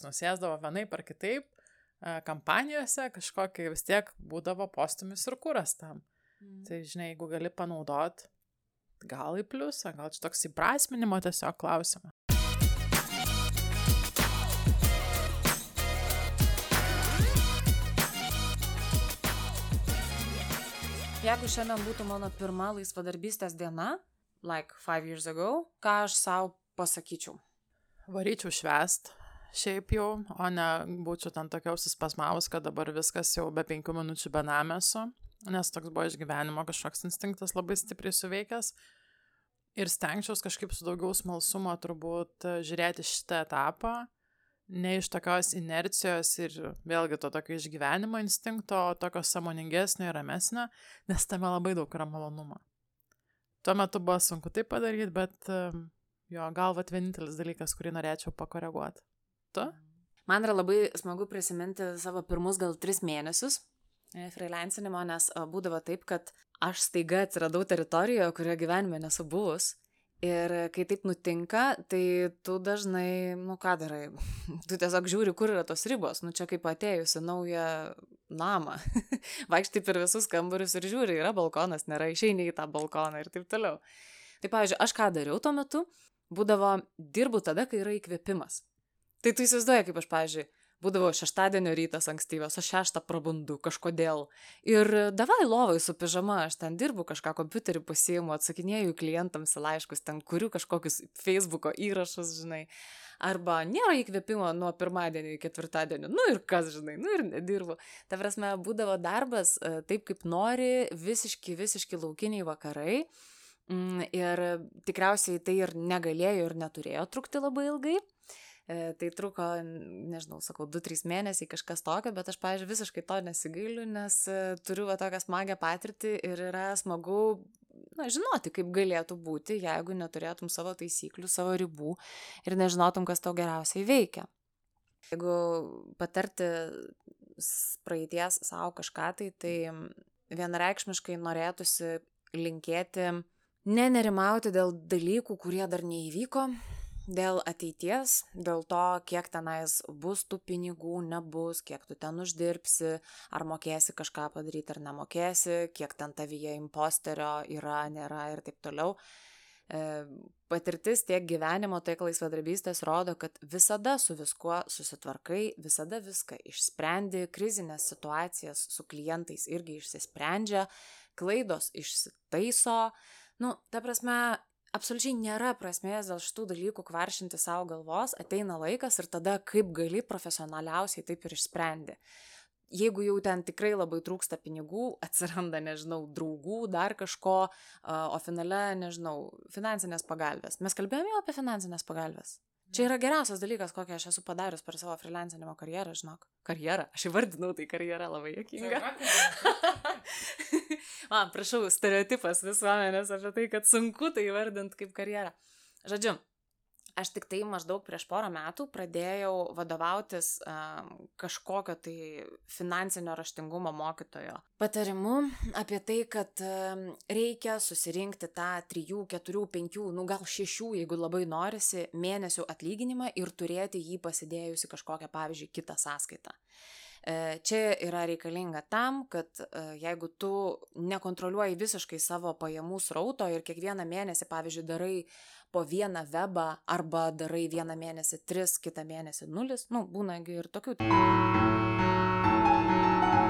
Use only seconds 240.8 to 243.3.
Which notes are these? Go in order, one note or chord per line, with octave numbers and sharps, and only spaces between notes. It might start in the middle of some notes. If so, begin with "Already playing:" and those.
Already playing: A2
F#3 B5
A2
F#3
A2 A5
G#5
A5
F#3
A5
F#5
A2 G#5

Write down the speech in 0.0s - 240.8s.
nusėsdavo vienai par kitaip kampanijose, kažkokie vis tiek būdavo postumis ir kuras tam. Mhm. Tai žinai, jeigu gali panaudot, gal į pliusą, gal čia toks įprasminimo tiesiog klausimas. Jeigu šiandien būtų mano pirma laisvadarbystės diena, like five years ago, ką aš savo pasakyčiau? Varyčiau švest, šiaip jau, o ne būčiau ten tokia užsispasmavus, kad dabar viskas jau be penkių minučių benamėsiu, nes toks buvo išgyvenimo kažkoks instinktas labai stipriai suveikęs. Ir stengčiaus kažkaip su daugiau smalsumo turbūt e, žiūrėti šitą etapą, ne iš tokios inercijos ir vėlgi to tokio išgyvenimo instinkto, o tokio samoningesnio ir ramesnio, nes tame labai daug yra malonumo. Tuo metu buvo sunku tai padaryti, bet e, jo, galvat vienintelis dalykas, kurį norėčiau pakoreguoti. Tu? Man yra labai smagu prisiminti savo pirmus gal tris mėnesius e, freelancinimo, nes a, būdavo taip, kad aš staiga atsiradau teritorijoje, kurioje gyvenime nesu buvus. Ir kai taip nutinka, tai tu dažnai, nu ką darai, tu tiesiog žiūri, kur yra tos ribos. Nu čia kaip atėjus į naują namą. Vaikštai per visus kambarius ir žiūri, yra balkonas, nėra, išeini į tą balkoną ir taip toliau. Tai pavyzdžiui, aš ką dariau tuo metu, būdavo dirbu tada, kai yra įkvėpimas. Tai tu įsivaizduoji, kaip aš, pavyzdžiui, būdavo šeštadienio rytas ankstyvas, aš šeštą prabundu kažkodėl. Ir davai lovai su pižama, aš ten dirbu kažką kompiuterį pasiimu, atsakinėju klientams į laiškus, ten kuriu kažkokius Facebook'o įrašus, žinai. Arba nėra įkvėpimo nuo pirmadienio iki ketvirtadienio. Nu ir kas, žinai, nu ir nedirbu. Ta prasme, būdavo darbas e, taip, kaip nori, visiški, visiški laukiniai vakarai. Mm, ir tikriausiai tai ir negalėjo ir neturėjo trukti labai ilgai. E, tai truko, nežinau, sakau, 2-3 mėnesiai kažkas tokio, bet aš, pavyzdžiui, visiškai to nesigailiu, nes e, turiu va tokią smagę patirtį ir yra smagu na, žinoti, kaip galėtų būti, jeigu neturėtum savo taisyklių, savo ribų ir nežinotum, kas tau geriausiai veikia. Jeigu patarti praeities savo kažką, tai tai vienareikšmiškai norėtųsi linkėti nenerimauti dėl dalykų, kurie dar neįvyko, dėl ateities, dėl to, kiek tenais bus tų pinigų, nebus, kiek tu ten uždirbsi, ar mokėsi kažką padaryti ar nemokėsi, kiek ten tavyje imposterio yra, nėra ir taip toliau. E, patirtis tiek gyvenimo, tiek laisvadarbystės rodo, kad visada su viskuo susitvarkai, visada viską išsprendi, krizinės situacijas su klientais irgi išsisprendžia, klaidos išsitaiso. Nu, ta prasme, absoliučiai nėra prasmės dėl šitų dalykų kvaršinti savo galvos, ateina laikas ir tada kaip gali profesionaliausiai taip ir išsprendi. Jeigu jau ten tikrai labai trūksta pinigų, atsiranda, nežinau, draugų, dar kažko, o finale, nežinau, finansinės pagalbės. Mes kalbėjome jau apie finansinės pagalbės. Čia yra geriausias dalykas, kokį aš esu padarius per savo freelancinimo karjerą, žinok. Karjerą, aš įvardinau tai karjerą labai jokinga. Man, prašau, stereotipas visuomenės apie tai, kad sunku tai įvardinti kaip karjerą. Žodžiu, aš tik tai maždaug prieš porą metų pradėjau vadovautis um, kažkokio tai finansinio raštingumo mokytojo patarimu apie tai, kad um, reikia susirinkti tą 3, 4, 5, nu gal 6, jeigu labai norisi, mėnesių atlyginimą ir turėti jį pasidėjusi kažkokią, pavyzdžiui, kitą sąskaitą. E, čia yra reikalinga tam, kad e, jeigu tu nekontroliuoji visiškai savo pajamų srauto ir kiekvieną mėnesį, pavyzdžiui, darai po vieną webą arba darai vieną mėnesį tris, kitą mėnesį nulis, nu, būna ir tokių